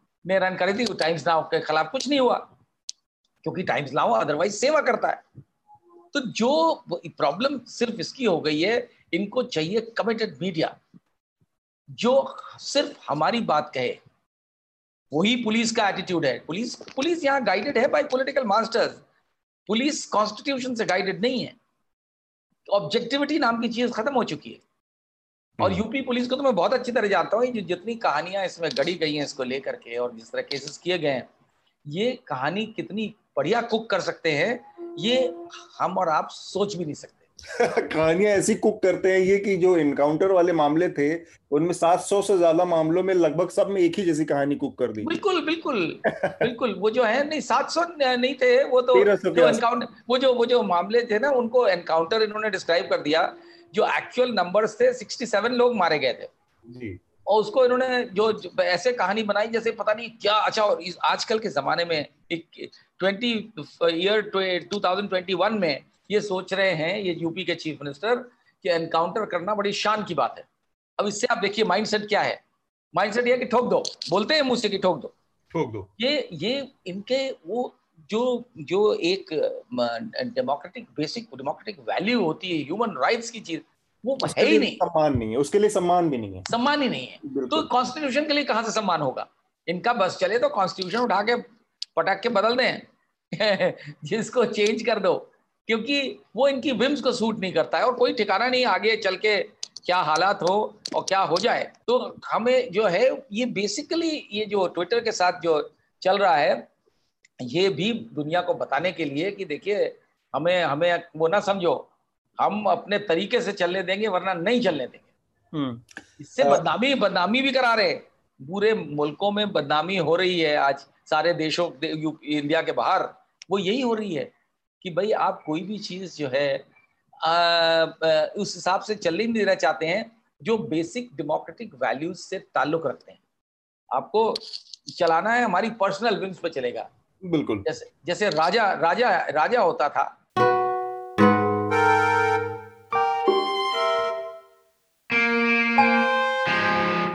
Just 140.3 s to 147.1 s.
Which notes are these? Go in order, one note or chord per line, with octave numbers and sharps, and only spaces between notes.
F#4 B4
G#2 B4 F#5
A4 A#4 G5
A#4 G5 D6
G4 C6
A#4 E5
A#3
C5 G#5
F3 G#3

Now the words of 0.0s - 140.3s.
ने रन करी थी टाइम्स नाउ के खिलाफ कुछ नहीं हुआ। क्योंकि टाइम्स नाउ अदरवाइज़ सेवा करता है। तो जो प्रॉब्लम सिर्फ़ इसकी हो गई है, इनको चाहिए कमिटेड मीडिया जो सिर्फ़ हमारी बात कहे, वही पुलिस का एटीट्यूड है। पुलिस पुलिस यहाँ गाइडेड है by political masters police constitution से गाइडेड नहीं है। ऑब्जेक्टिविटी नाम की चीज़ खत्म हो चुकी है और यूपी हम्म। पुलिस को तो मैं बहुत अच्छी तरह जानता हूँ जो जितनी कहानियाँ इसमें गढ़ी गई हैं इसको लेकर के और जिस तरह केसेस किए गए हैं ये कहानी कितनी बढ़िया कुक कर सकते हैं ये हम और आप सोच भी नहीं सकते कहानियाँ ऐसी कुक करते हैं ये कि जो इनकाउंटर वाले मामले थे उनमें 700 से ज़्यादा मामलों में लगभग सब में एक ही जैसी कहानी कुक कर दी। बिल्कुल बिल्कुल बिल्कुल। वो जो है नहीं 700 नहीं थे वो तो जो एनकाउंटर वो जो वो जो मामले थे ना उनको एनकाउंटर इन्होंने डिस्क्राइब कर दिया। जो एक्चुअल नंबर्स थे 67 लोग मारे गए थे। जी। और उसको इन्होंने जो ऐसे कहानी बनाई जैसे पता नहीं क्या अच्छा और आजकल के जमाने में twenty year two thousand twenty one में ये सोच रहे हैं ये यूपी के चीफ मिनिस्टर कि एनकाउंटर करना बड़ी शान की बात है। अब इससे आप देखिए माइंडसेट क्या है। माइंडसेट ये कि ठोक दो। बोलते हैं मुझसे कि ठोक दो। ठोक दो। ये ये इनके वो जो जो एक डेमोक्रेटिक बेसिक डेमोक्रेटिक वैल्यू होती है ह्यूमन राइट्स की चीज़ वो है ही नहीं। सम्मान नहीं है। उसके लिए सम्मान भी नहीं है। सम्मान ही नहीं है। तो कॉन्स्टिट्यूशन के लिए कहाँ से सम्मान होगा? इनका बस चले तो कॉन्स्टिट्यूशन उठा के पटाख के बदल दें। जिसको चेंज कर दो। क्योंकि वो इनकी विम्स को सूट नहीं करता है और कोई ठिकाना नहीं आगे चल के क्या हालात हो और क्या हो जाए। तो हमें जो है ये बेसिकली ये जो ट्विटर के साथ जो चल रहा है ये भी दुनिया को बताने के लिए कि देखिए हमें हमें वो ना समझो हम अपने तरीके से चलने देंगे वरना नहीं चलने देंगे। हम्म। इससे बदनामी बदनामी भी करा रहे पूरे मुल्कों में बदनामी हो रही है आज सारे देशों इंडिया के बाहर वो यही हो रही है। कि भाई आप कोई भी चीज़ जो है आ, आ, उस हिसाब से चलने नहीं देना चाहते हैं जो बेसिक डेमोक्रेटिक वैल्यूज़ से ताल्लुक रखते हैं। आपको चलाना है हमारी पर्सनल विंग्स पे चलेगा। बिल्कुल। जैसे जैसे राजा राजा राजा होता था